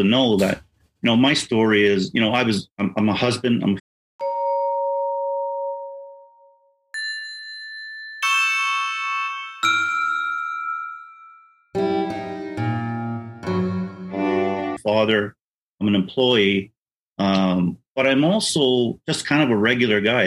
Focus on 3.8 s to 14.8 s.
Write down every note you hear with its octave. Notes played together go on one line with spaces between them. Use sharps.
C#5 A#5
A6
C#6 E6 G6 C#7 E7 G7
E6 F6 D7
G3 E4
D#4
A#2
G2 F#3
G2 D4 F#4